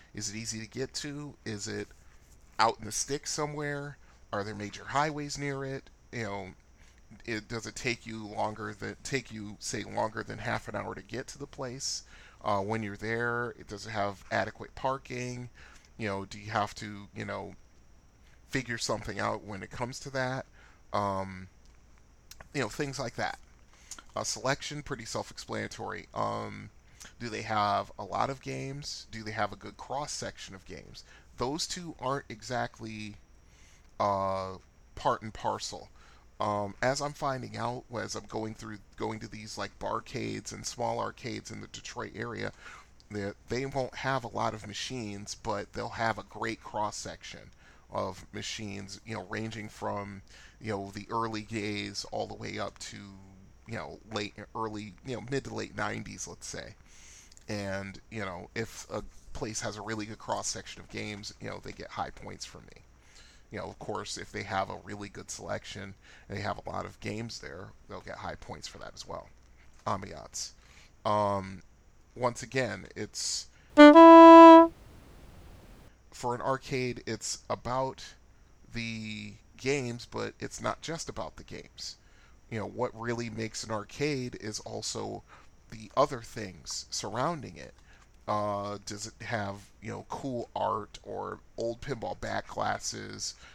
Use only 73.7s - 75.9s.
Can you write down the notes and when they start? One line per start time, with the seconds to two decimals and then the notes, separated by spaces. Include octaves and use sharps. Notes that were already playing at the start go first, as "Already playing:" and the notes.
73.79 D4
73.95 E4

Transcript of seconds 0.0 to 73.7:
Is it easy to get to? Is it out in the sticks somewhere? Are there major highways near it? You know, it, does it take you longer than take you say longer than half an hour to get to the place? Uh, when you're there, it does it have adequate parking? You know, do you have to you know figure something out when it comes to that? Um, you know, things like that. Uh, selection, pretty self-explanatory. Um, do they have a lot of games? Do they have a good cross section of games? Those two aren't exactly uh, part and parcel. um, as I'm finding out, as I'm going through, going to these like barcades and small arcades in the Detroit area, they, they won't have a lot of machines, but they'll have a great cross section of machines, you know, ranging from, you know, the early days all the way up to, you know, late, early, you know, mid to late 90s, let's say. And, you know, if a place has a really good cross section of games, you know, they get high points from me. You know, of course, if they have a really good selection and they have a lot of games there, they'll get high points for that as well. Ambiance. Um, once again, it's